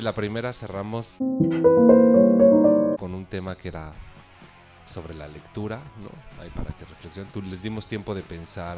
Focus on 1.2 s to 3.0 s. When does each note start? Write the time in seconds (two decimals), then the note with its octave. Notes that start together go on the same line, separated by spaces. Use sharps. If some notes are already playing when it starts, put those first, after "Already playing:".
Already playing: C4
1.40 E3
1.64 B4
1.77 A#3
1.89 C5
2.14 G3 C#5
2.39 C#5
2.52 D#4
2.64 D5